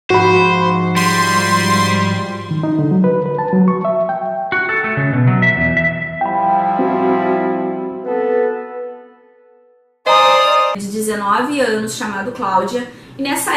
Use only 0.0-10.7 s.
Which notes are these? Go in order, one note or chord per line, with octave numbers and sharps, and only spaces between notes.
G#2 F3 F#4 C5 B5
G3 C6
D#3
D#4
D3
F#3
B4
B4
A5
F#3
C#6
E5
G5
F#4
A4
A3
C#3
B2
F#3
E5
E2
E5
F3 G3 E4 G5 B5
C4 F#4
B3 A4 B4
C5 D5 D#5 G#5 A#5 D#6 F6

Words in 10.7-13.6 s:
de 19 anos chamada Cláudia, e nessa